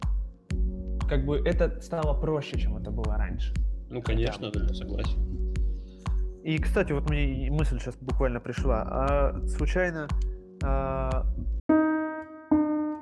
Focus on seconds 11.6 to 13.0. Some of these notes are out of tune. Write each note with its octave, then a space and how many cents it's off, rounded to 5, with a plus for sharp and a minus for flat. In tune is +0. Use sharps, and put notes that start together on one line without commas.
D#4 +10
D#4 -45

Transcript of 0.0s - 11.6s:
как бы это стало проще, чем это было раньше. Ну, конечно, да, согласен. И, кстати, вот мне мысль сейчас буквально пришла. А случайно а,